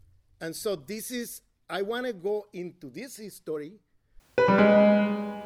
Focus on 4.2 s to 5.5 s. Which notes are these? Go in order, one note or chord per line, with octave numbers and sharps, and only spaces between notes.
B4
G3
G#3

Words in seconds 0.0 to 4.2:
and so this is I want to go into this history,